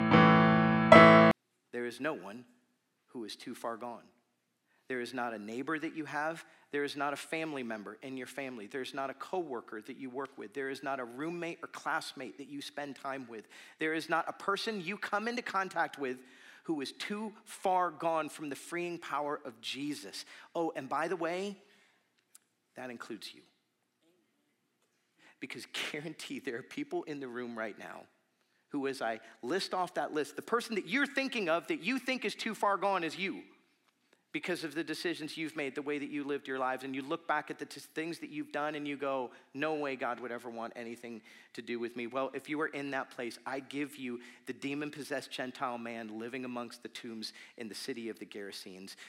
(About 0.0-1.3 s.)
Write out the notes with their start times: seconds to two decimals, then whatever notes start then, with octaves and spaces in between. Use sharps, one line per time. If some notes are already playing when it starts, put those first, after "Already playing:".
Already playing: A2 E3
0.11 A2 E3
0.92 A2 E3 E5